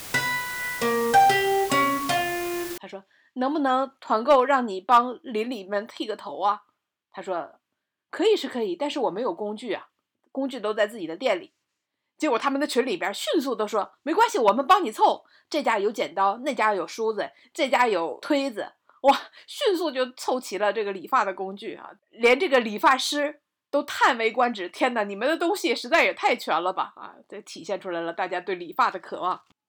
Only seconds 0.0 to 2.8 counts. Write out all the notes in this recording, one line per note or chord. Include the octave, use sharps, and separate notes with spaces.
B4
A#3
G5
G4
C#4
F4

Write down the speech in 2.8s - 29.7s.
他说能不能团购让你帮邻里们剃个头啊？他说可以是可以，但是我没有工具啊，工具都在自己的店里。结果他们的群里边迅速都说没关系，我们帮你凑。这家有剪刀，那家有梳子，这家有推子，哇，迅速就凑齐了这个理发的工具啊！连这个理发师都叹为观止。天哪，你们的东西实在也太全了吧！啊，这体现出来了大家对理发的渴望。